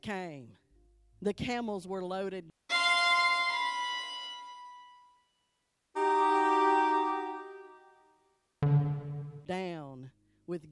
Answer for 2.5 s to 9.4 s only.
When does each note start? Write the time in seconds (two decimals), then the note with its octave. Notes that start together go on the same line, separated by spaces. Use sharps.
2.70 F5 C6
3.52 B5
5.96 D#4 F#4 G4
8.62 D3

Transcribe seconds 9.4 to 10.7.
down with